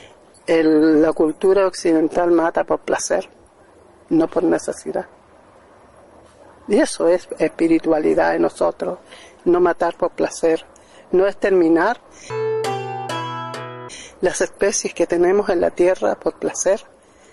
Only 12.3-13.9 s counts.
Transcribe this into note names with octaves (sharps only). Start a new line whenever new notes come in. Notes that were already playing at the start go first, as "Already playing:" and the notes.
Already playing: B2 A4
B2 G4
B2 E4
B2